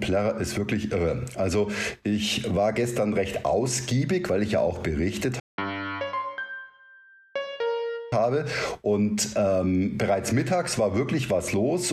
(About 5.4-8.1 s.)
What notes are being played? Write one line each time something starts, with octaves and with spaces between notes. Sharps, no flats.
G2
C#5
C6
G6
C#5
A#4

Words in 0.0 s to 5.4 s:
Plärrer ist wirklich irre. Also ich war gestern recht ausgiebig, weil ich ja auch berichtet